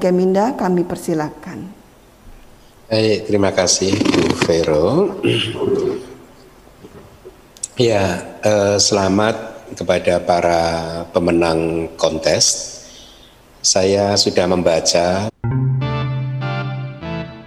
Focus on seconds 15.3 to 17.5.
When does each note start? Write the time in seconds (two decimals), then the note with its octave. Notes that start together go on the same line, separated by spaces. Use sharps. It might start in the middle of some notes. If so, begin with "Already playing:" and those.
15.44 A#2
15.51 C3
15.81 D2 D3 A3 D4
16.41 D3 G3 D4 F4
17.01 E2 E3 A3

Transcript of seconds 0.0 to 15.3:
Keminda kami persilakan. Baik, terima kasih Bu Vero. ya, eh, selamat kepada para pemenang kontes. Saya sudah membaca